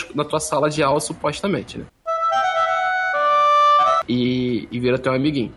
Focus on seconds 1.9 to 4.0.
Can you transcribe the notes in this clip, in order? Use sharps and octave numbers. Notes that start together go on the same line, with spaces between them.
E5
E5
G5
F#5
E5
F#5
D5
F#5
E5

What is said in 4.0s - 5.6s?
E, e vira teu amiguinho.